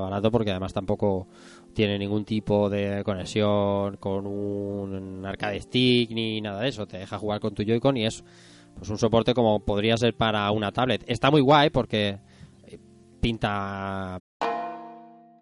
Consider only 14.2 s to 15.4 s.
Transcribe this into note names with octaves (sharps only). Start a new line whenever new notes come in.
E3 A#3 F4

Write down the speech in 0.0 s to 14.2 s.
barato porque además tampoco tiene ningún tipo de conexión con un arcade stick ni nada de eso. Te deja jugar con tu Joy-Con y es pues un soporte como podría ser para una tablet. Está muy guay porque eh, pinta